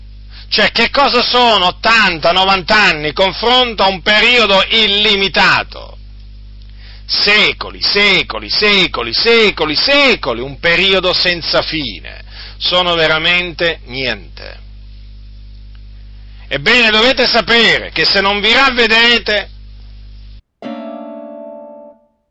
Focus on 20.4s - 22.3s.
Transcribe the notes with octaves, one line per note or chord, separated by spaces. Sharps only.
A3 A#3 C#4 D4 E5 F5